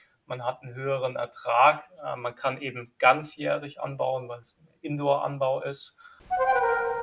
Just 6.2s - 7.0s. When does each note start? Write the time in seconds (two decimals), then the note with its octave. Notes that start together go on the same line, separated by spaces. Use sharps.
6.31 F#5
6.38 C5
6.46 G5
6.54 B4
6.62 A#4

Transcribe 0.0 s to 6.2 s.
man hat einen höheren Ertrag, äh, man kann eben ganzjährig anbauen, weil es Indoor-Anbau ist,